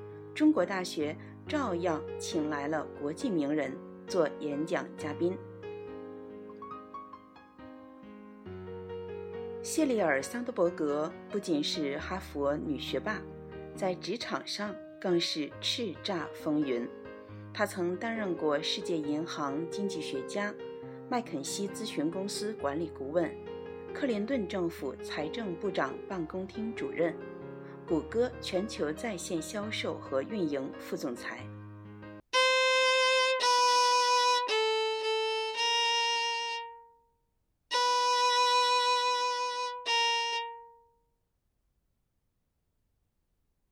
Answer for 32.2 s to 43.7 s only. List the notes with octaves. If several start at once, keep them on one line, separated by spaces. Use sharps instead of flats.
C5
B4
A4
A4
A#4
B4
A#4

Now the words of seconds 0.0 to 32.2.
中国大学照样请来了国际名人。做演讲嘉宾，谢丽尔·桑德伯格不仅是哈佛女学霸，在职场上更是叱咤风云。她曾担任过世界银行经济学家、麦肯锡咨询公司管理顾问、克林顿政府财政部长办公厅主任、谷歌全球在线销售和运营副总裁。